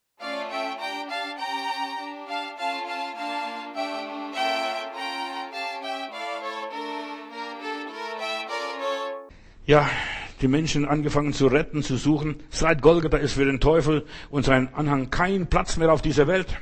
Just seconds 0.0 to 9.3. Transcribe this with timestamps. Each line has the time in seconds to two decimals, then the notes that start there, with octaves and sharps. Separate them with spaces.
0.20 A3 C#4 F4 A4 D5 F5
0.51 E5 G5
0.80 D4 G4 G5 A#5
1.09 F5 A5
1.39 C#4 G4 G5 A#5
1.99 D4 G4
2.28 F5 A5
2.58 C#4 F4 A4 F5 A5
2.88 F5 A5
3.16 A#3 D4 F4 F5 A5
3.75 A3 D4 G4 E5 G5
4.34 A#3 C#4 F4 A4 E5 G5
4.94 C#4 F4 A4 G5 A#5
5.53 C#4 G4 F5 A5
5.82 E5 G5
6.12 A3 E4 A4 D5 F5
6.42 A4 C#5
6.71 A3 D4 A4 A#4
7.30 A#3 D4 G4 A#4
7.61 A4
7.90 A3 E4 A4 A#4
8.19 E5 G5
8.49 C#4 F4 A4 A#4 D5
8.79 A4 C#5